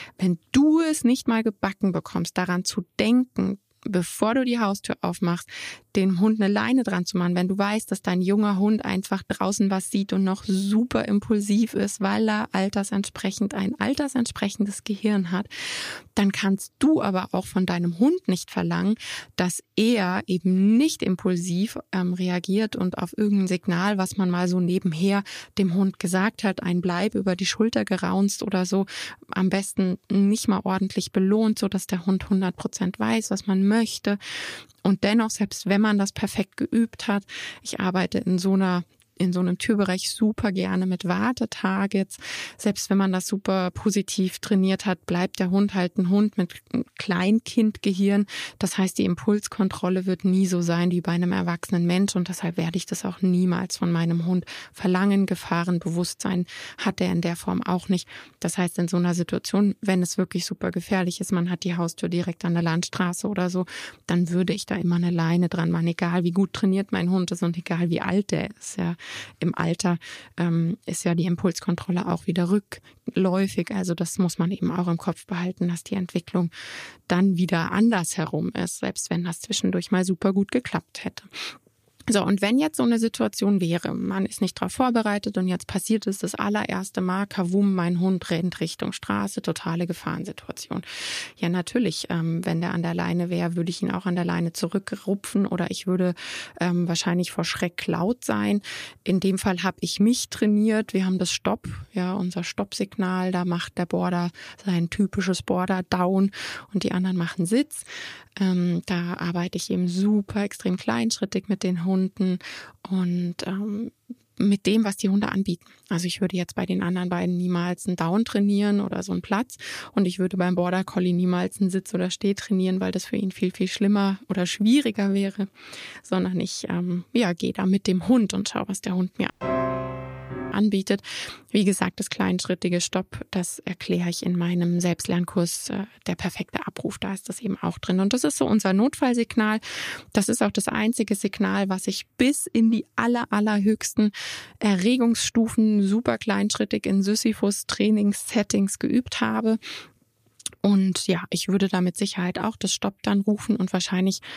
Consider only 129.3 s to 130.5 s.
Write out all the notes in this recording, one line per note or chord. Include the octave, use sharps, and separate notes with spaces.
C2 C3 F#3 C5 E5
C3 F#3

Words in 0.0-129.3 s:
wenn du es nicht mal gebacken bekommst, daran zu denken, bevor du die Haustür aufmachst, den Hund eine Leine dran zu machen, wenn du weißt, dass dein junger Hund einfach draußen was sieht und noch super impulsiv ist, weil er altersentsprechend ein altersentsprechendes Gehirn hat, dann kannst du aber auch von deinem Hund nicht verlangen, dass er eben nicht impulsiv ähm, reagiert und auf irgendein Signal, was man mal so nebenher dem Hund gesagt hat, ein Bleib über die Schulter geraunzt oder so, am besten nicht mal ordentlich belohnt, so dass der Hund 100 Prozent weiß, was man möchte. Und dennoch, selbst wenn man das perfekt geübt hat, ich arbeite in so einer in so einem Türbereich super gerne mit Wartetargets. Selbst wenn man das super positiv trainiert hat, bleibt der Hund halt ein Hund mit Kleinkindgehirn. Das heißt, die Impulskontrolle wird nie so sein wie bei einem erwachsenen Mensch und deshalb werde ich das auch niemals von meinem Hund verlangen. Gefahrenbewusstsein hat er in der Form auch nicht. Das heißt, in so einer Situation, wenn es wirklich super gefährlich ist, man hat die Haustür direkt an der Landstraße oder so, dann würde ich da immer eine Leine dran machen, egal wie gut trainiert mein Hund ist und egal wie alt der ist. Ja, im Alter ähm, ist ja die Impulskontrolle auch wieder rückläufig. Also das muss man eben auch im Kopf behalten, dass die Entwicklung dann wieder anders herum ist, selbst wenn das zwischendurch mal super gut geklappt hätte. So, und wenn jetzt so eine Situation wäre, man ist nicht darauf vorbereitet und jetzt passiert es das allererste Mal, kavum, mein Hund rennt Richtung Straße, totale Gefahrensituation. Ja, natürlich, ähm, wenn der an der Leine wäre, würde ich ihn auch an der Leine zurückrupfen oder ich würde ähm, wahrscheinlich vor Schreck laut sein. In dem Fall habe ich mich trainiert. Wir haben das Stopp, ja, unser Stoppsignal, da macht der Border sein typisches Border Down und die anderen machen Sitz. Ähm, da arbeite ich eben super extrem kleinschrittig mit den Hunden und ähm, mit dem, was die Hunde anbieten. Also ich würde jetzt bei den anderen beiden niemals einen Down trainieren oder so einen Platz und ich würde beim Border Collie niemals einen Sitz oder Steh trainieren, weil das für ihn viel, viel schlimmer oder schwieriger wäre, sondern ich ähm, ja, gehe da mit dem Hund und schaue, was der Hund mir